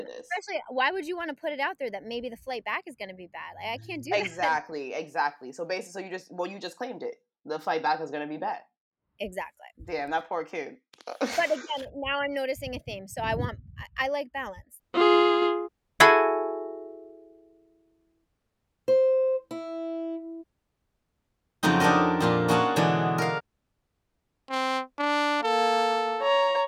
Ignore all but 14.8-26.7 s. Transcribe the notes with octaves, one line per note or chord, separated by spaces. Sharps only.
F4 G#4
E4 F#4 G#4 A4 G#5
C5
E4
F2 C#3 F#3 C4 D#4
D4 G4 A4 A#4 D#5
F2 A#2 F4
A#3 C#4 F#4 G#4 F#5 A5
B2 D3 E3 G#3 D4
A#4 F5
C4
D4
A#3 A4
C#5 A#5